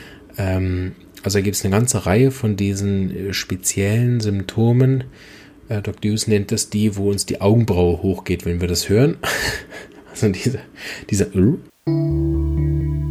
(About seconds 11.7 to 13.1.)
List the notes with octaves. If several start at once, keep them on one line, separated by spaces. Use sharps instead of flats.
D3 E4
D2
D2
D3
D3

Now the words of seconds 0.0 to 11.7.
Ähm, also gibt es eine ganze Reihe von diesen äh, speziellen Symptomen, äh, Dr. Hughes nennt das die, wo uns die Augenbraue hochgeht, wenn wir das hören. also dieser, dieser,